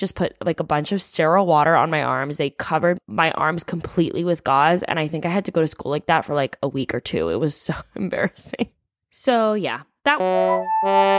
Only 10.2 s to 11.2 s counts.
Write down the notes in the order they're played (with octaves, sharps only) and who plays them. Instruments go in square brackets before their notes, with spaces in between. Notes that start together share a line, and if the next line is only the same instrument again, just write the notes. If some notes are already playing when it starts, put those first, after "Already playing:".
Already playing: [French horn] F#3
[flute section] E5
B5
A5
[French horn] G3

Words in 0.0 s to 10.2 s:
just put like a bunch of sterile water on my arms. They covered my arms completely with gauze. And I think I had to go to school like that for like a week or two. It was so embarrassing. So yeah, that